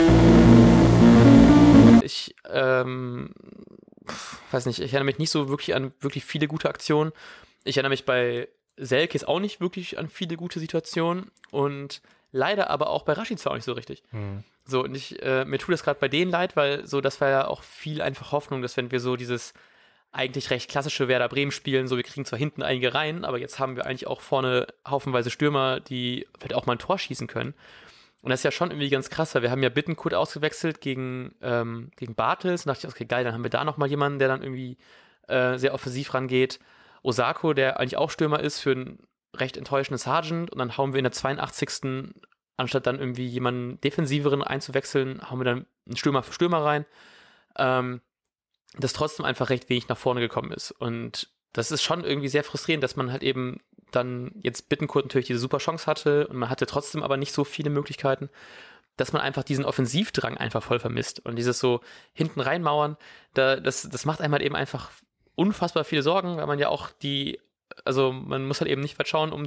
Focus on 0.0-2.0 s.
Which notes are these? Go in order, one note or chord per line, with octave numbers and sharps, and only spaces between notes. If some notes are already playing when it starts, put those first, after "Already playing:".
Already playing: E3
A#1
A#2
A#2
A#1
A#1
A#2
A#2 A#3
C#4
A#1
D4
A#1
A2 C#4
A#3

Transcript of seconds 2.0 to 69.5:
ich ähm, weiß nicht, ich erinnere mich nicht so wirklich an wirklich viele gute Aktionen. ich erinnere mich bei Selkis auch nicht wirklich an viele gute Situationen und leider aber auch bei Rashica auch nicht so richtig. Mhm. So, und ich, äh, mir tut das gerade bei denen leid, weil so, das war ja auch viel einfach Hoffnung, dass wenn wir so dieses eigentlich recht klassische Werder Bremen spielen, so wir kriegen zwar hinten einige rein, aber jetzt haben wir eigentlich auch vorne haufenweise Stürmer, die vielleicht auch mal ein Tor schießen können. Und das ist ja schon irgendwie ganz krass, weil wir haben ja Bittenkurt ausgewechselt gegen, ähm, gegen Bartels. Und dachte ich, okay, geil, dann haben wir da nochmal jemanden, der dann irgendwie äh, sehr offensiv rangeht. Osako, der eigentlich auch Stürmer ist, für einen recht enttäuschenden Sergeant. Und dann hauen wir in der 82. anstatt dann irgendwie jemanden defensiveren einzuwechseln, hauen wir dann einen Stürmer für Stürmer rein. Ähm, das trotzdem einfach recht wenig nach vorne gekommen ist. Und das ist schon irgendwie sehr frustrierend, dass man halt eben dann jetzt Bittenkurt natürlich diese super Chance hatte und man hatte trotzdem aber nicht so viele Möglichkeiten, dass man einfach diesen Offensivdrang einfach voll vermisst. Und dieses so hinten reinmauern, da, das, das macht einem halt eben einfach unfassbar viele Sorgen, weil man ja auch die, also man muss halt eben nicht weit schauen, um